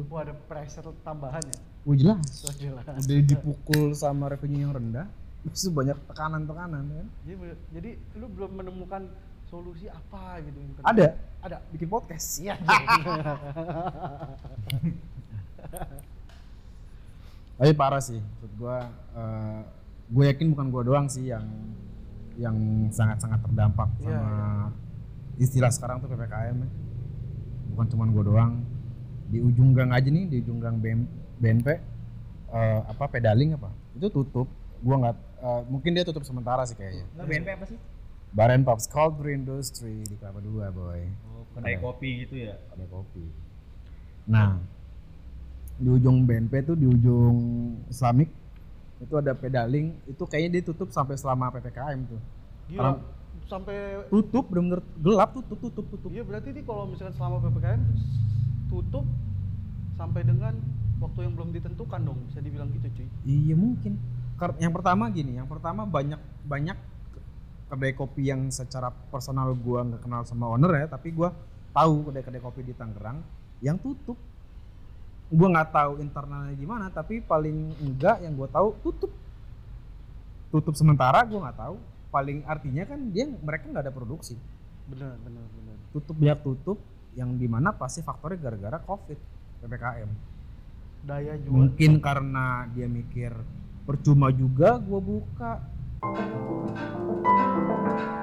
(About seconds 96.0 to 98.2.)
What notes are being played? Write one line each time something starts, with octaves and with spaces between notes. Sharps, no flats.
C2 C6
A3
C3
E3
A2
D4
F3
A3
G2 B5
C4
E3
A3
D2